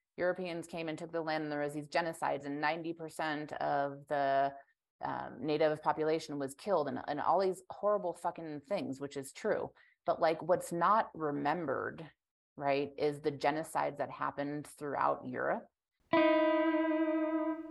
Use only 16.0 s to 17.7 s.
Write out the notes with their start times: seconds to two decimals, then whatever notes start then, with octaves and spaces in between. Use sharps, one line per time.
16.13 D#4 E4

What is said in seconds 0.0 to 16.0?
europeans came and took the land and there was these genocides and 90% of the um, native population was killed and, and all these horrible fucking things which is true. But like what's not remembered right is the genocides that happened throughout europe